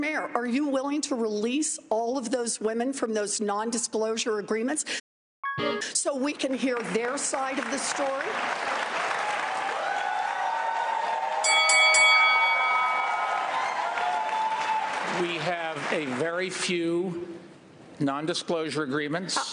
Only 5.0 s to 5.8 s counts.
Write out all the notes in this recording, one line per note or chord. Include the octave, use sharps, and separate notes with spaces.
C#6 G#6
A#3 D4 G#4 C#5 D5